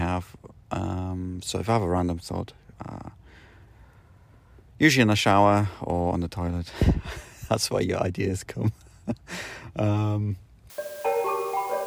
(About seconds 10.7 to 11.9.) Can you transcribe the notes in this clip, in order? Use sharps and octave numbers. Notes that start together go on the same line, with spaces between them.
D5
A#4 C#5 G5 A5 A#5
G4 A5 D6
G5 B5
B4 C#5 D5